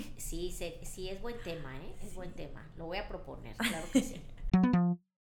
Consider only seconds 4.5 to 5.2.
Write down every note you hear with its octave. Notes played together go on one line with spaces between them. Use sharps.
F#3
B3
F3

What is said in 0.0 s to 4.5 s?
Sí, sí, es buen tema, ¿eh? Es buen tema. Lo voy a proponer, claro que sí.